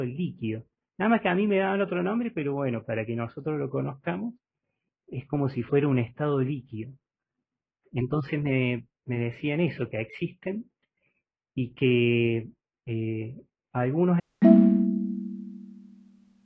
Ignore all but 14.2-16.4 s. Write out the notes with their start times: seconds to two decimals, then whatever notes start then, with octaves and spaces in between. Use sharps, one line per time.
14.42 G3 A3 A#3 C4 E4 E5